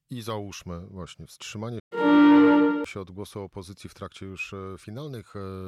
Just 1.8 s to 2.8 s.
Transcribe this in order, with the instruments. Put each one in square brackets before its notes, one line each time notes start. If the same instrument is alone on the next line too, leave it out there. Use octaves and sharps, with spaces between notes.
[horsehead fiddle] D4 A#4